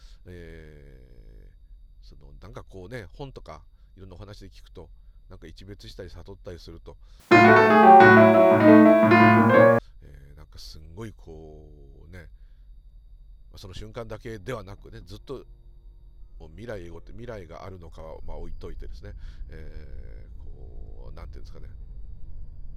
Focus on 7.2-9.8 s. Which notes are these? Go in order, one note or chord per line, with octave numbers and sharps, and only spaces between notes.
A2 F4
A3 F#4
A4
A3 G#4
F#3 G4
A2 F#4
F#3 E4
F#3 E4
A2
D#4
A3
A3 E4
A2
F4
A2
A#2
C5
A#2 C#5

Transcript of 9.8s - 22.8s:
えー、なんかすんごいこうねその瞬間だけではなくねずっと未来英語って未来があるのかは、まあ、置いといてですね、えー、こうなんていうんですかね。